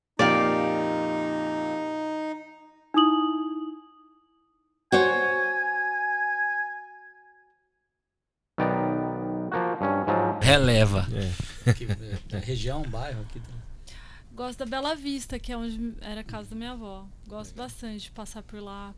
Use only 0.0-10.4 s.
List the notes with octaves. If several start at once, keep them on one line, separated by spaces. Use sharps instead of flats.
F2 A#2 A#3 D#4 G4 D5 F5
D#4 E4 D#6 F#7
F#4 C5 C#5 G#5
B1 D#3 B3 D5 G5 A#5
F3 A#3 F#4
G2 C#4
G#2 F3 F#3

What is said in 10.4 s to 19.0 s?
releva. É. Que, que região, bairro aqui? Gosto da Bela Vista, que é onde era a casa da minha avó. Gosto bastante de passar por lá.